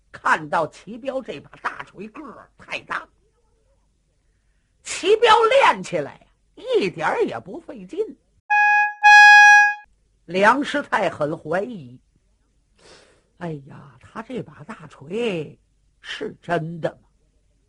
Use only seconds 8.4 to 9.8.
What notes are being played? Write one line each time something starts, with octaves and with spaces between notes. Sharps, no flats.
G#5
G#5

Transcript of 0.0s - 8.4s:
看到齐彪这把大锤个儿太大。齐彪练起来一点儿也不费劲，